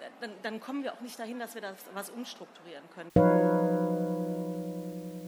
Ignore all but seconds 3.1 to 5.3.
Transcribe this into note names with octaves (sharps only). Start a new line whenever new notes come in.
F3 F#3 D#4 B4 C#5 F5